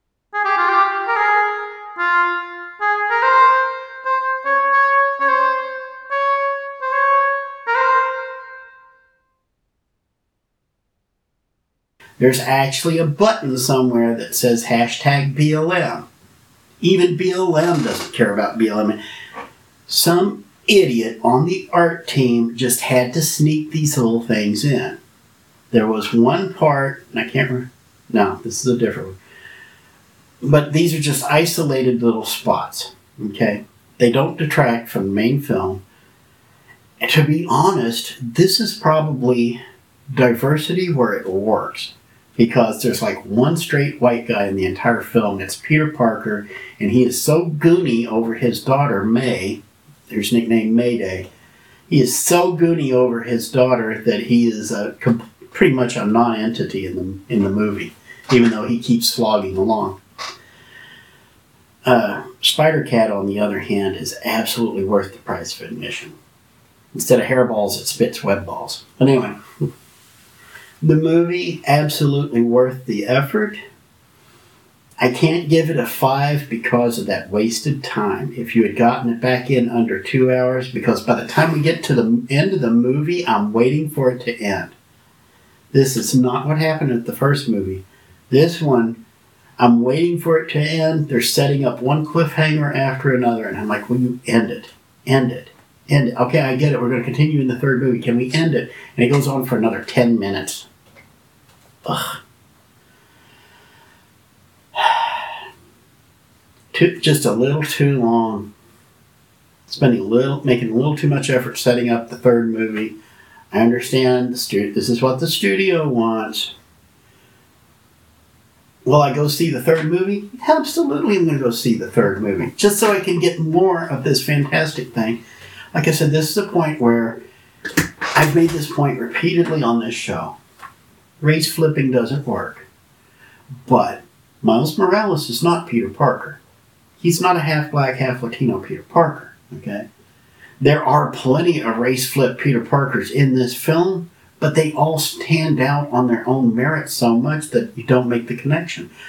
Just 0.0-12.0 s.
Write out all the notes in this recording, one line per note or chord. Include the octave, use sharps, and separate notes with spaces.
G#4
G4
F4
G4
A#4
G#4
F4
G#4
A#4
C5
C5
C#5
C#5
C#5
C5
C#5
C5
C#5
A#4
C5